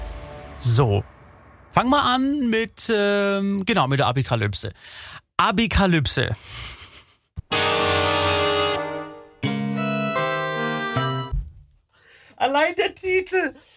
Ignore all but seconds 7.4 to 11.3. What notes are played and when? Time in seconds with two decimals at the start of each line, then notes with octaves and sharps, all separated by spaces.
7.52 D#3 D4 G#4 F#5
9.44 C#3 G#3 A#3
9.74 B4 E5
10.16 D#3 G4 C5
10.54 A#3
10.96 C3 E5 B5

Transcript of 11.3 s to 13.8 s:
Allein der Titel.